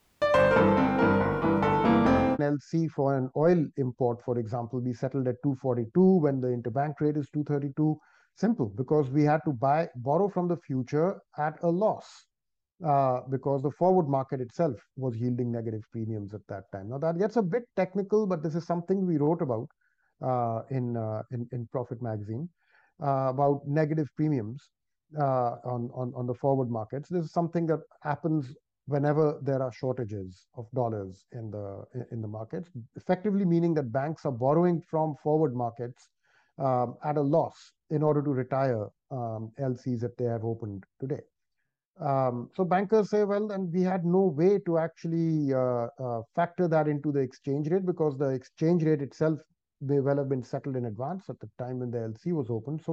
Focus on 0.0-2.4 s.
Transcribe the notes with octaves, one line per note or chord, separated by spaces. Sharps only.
D5
G1 C5
A#4
G2 E3 A4
G1 C4
G2 E3 A#4
G1
G2 E3
G1 A4
G2 E3 A#3
F1 C4